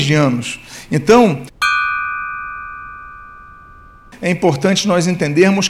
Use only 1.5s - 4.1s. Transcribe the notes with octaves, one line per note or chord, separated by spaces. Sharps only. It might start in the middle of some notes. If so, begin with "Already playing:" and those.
D6 D#6 F#6 G6 D7 D#7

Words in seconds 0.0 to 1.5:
de anos. Então,